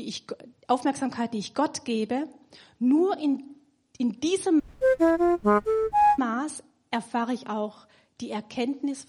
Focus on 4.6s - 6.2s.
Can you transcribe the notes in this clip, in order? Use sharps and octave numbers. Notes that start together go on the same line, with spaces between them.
C5
E4
F4
G#3
A4
G#5